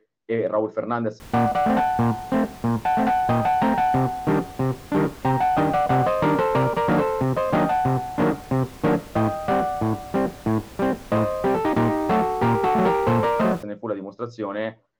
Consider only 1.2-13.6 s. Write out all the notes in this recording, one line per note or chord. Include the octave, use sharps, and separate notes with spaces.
A#2 D5 F#5
D5 F#5
A3 C4
F#5 A5
A#2
A3 C4
A#2
F#5 A5
A3 C4
F#5 A5
A#2 D#5 G5
F#5 A5
A3 C4 G5 A#5
F#5 A5
C3
D#3 G3 D4
C3
D#3 G3 D4
C3 G5 A#5
F#5 A5
D#3 G3 D4 D#5 G5
D5 F#5
C3 D5 F#5
C5 D#5
D#3 G3 D4 A#4 D5
A4 C5
C3 A#4 D5
A#4 D5
D#3 F#3 A#3 D4
A4 C5
C3
C5 D#5
D#3 F#3 A#3 D4 D#5 G5
F#5 A5
C3
D#3 F#3 A#3 D4
C3
D#3 F#3 A#3 D4
A2 D#5 G5
G3 C4 D5 F#5
A2
G3 C4
A2
G3 C4
A2 C5 D#5
G3 C4 G4
A4
D#4 G4
A#2 D#4 G4
F#3 A3 F#4 A4
A#2 G4 A#4
F#4 A4
F#3 A3
G4 A#4
A#2 A4 C5
A#4 D5
F#3 A3 C5 D#5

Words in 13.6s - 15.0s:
ne fu la dimostrazione,